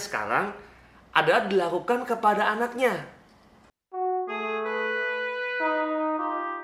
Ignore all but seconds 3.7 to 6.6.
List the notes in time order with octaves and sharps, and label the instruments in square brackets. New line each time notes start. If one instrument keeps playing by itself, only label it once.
[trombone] F#4
[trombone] A3 [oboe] G#4
[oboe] B4
[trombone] D#4
[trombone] F4 [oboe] G4